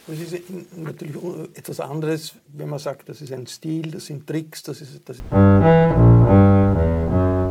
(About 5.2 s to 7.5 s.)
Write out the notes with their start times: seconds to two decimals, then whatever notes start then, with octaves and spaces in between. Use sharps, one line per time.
5.32 G2
5.63 E3
5.95 A#1
6.27 G2
6.77 E2
7.11 F#2